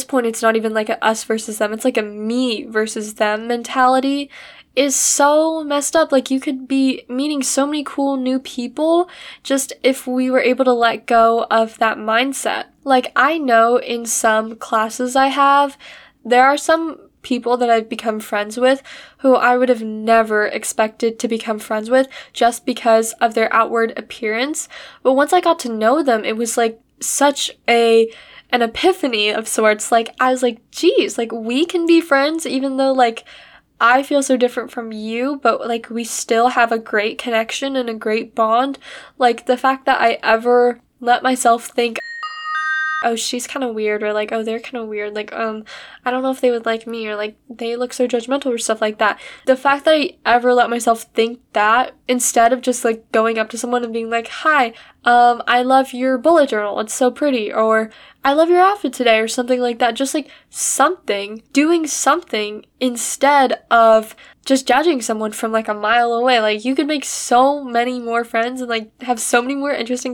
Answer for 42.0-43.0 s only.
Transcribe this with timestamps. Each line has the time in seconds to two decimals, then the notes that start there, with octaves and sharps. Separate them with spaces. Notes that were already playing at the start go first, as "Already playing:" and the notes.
Already playing: A#6
42.23 D#6
42.55 G6